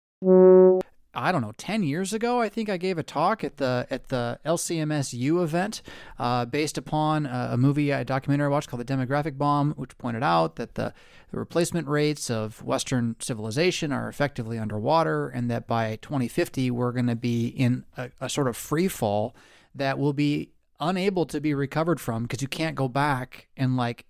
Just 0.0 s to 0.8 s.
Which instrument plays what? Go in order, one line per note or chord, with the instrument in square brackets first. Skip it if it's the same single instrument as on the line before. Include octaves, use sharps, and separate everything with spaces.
[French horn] F#3